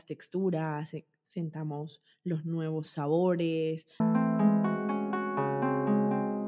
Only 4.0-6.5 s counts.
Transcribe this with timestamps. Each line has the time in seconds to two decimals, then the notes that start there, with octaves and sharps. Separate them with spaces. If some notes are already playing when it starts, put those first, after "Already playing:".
Already playing: E3 A3
4.15 C4
4.39 G#3
4.64 F#4
4.89 C#4
5.13 F#4
5.37 C#3
5.62 C4
5.87 G#3
6.11 C4